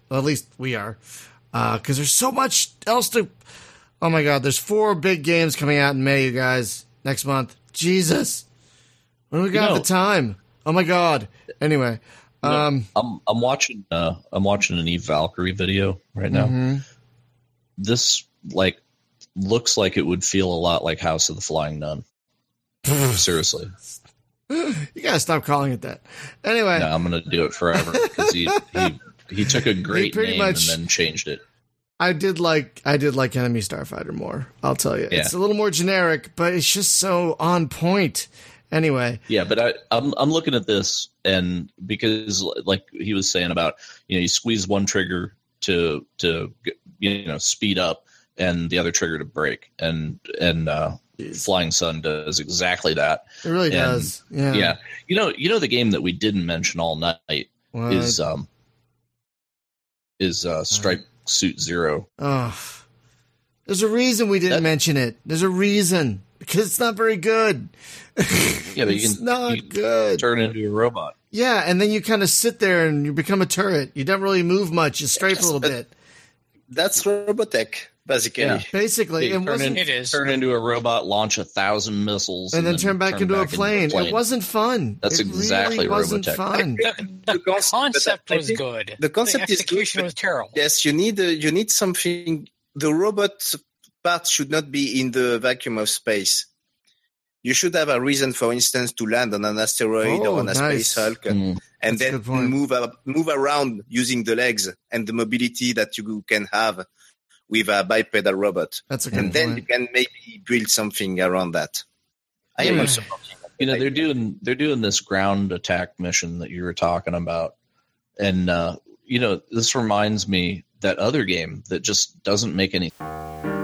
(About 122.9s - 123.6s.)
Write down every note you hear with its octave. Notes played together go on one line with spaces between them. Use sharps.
D#2
D#3 G3 D4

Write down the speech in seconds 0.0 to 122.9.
Well, at least we are, because there's so much else to. Oh my God, there's four big games coming out in May, you guys. Next month, Jesus, when we got know- the time? Oh my God. Anyway, um, I'm I'm watching uh I'm watching an Eve Valkyrie video right now. mhm. This like looks like it would feel a lot like House of the Flying Nun. Seriously, you gotta stop calling it that. Anyway, no, I'm gonna do it forever because he, he he took a great name much- and then changed it. I did like I did like Enemy Starfighter more. I'll tell you, it's a little more generic, but it's just so on point. Anyway, Yeah, but I, I'm I'm looking at this and because like he was saying about you know you squeeze one trigger to to you know speed up and the other trigger to break and and uh, Flying Sun does exactly that. it really And- does. Yeah. Yeah, you know you know the game that we didn't mention all night What? is um is uh Strike Suit Zero. oh, There's a reason we didn't That- mention it. There's a reason because it's not very good. Yeah, but you it's can- not you can good. Turn into a robot. Yeah, and then you kind of sit there and you become a turret. You don't really move much. You strafe a little bit, That's Robotech, basically. Yeah. basically. It turn, wasn't, It is. turn into a robot, launch a thousand missiles, and then turn back into a plane. It wasn't fun. That's it exactly really wasn't Robotech. fun. The, the concept- concept was good. the concept the is good, execution was terrible. Yes, you need a, you need something. The robot part should not be in the vacuum of space. You should have a reason, for instance, to land on an asteroid Oh, or on a nice. space hulk, Mm. and That's then move up, move around using the legs and the mobility that you can have with a bipedal robot. That's a good And then you can maybe build something around that. I am Yeah. also You know, they're doing they're doing this ground attack mission that you were talking about, and uh, you know, this reminds me that other game that just doesn't make any